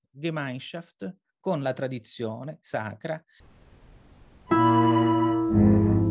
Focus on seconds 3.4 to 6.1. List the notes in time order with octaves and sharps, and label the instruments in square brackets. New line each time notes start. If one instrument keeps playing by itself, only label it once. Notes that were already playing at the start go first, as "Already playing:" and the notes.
[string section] A#2 B5 [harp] E4
[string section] G#1 F2 G#2